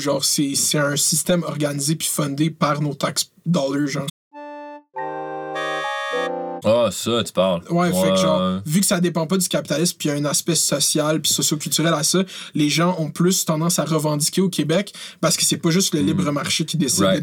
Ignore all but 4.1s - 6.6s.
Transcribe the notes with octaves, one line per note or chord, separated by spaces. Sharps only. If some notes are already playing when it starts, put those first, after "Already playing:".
D4 A5
D#3 G4 C5 A5 A#6
C#5 D#5 D6
G#5
F3 C4 D4 B4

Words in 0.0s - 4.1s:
Genre, c'est c'est un système organisé puis fundé par nos taxes dollars, genre.